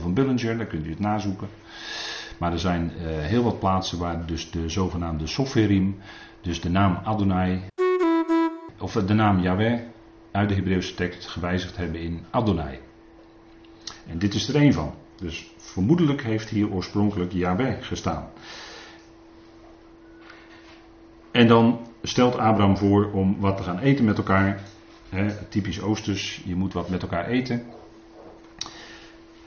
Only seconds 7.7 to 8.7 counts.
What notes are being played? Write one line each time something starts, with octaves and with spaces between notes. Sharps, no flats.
F#4
F#4
E4
E4